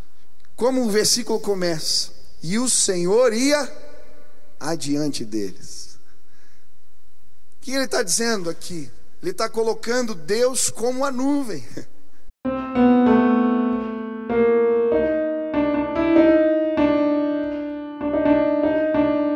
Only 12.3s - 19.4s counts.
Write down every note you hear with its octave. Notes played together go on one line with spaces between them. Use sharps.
C4
B3
A3
A#3
D#4
D4
D4
E4
D#4
D4
D4
D#4
D4
D#4
D4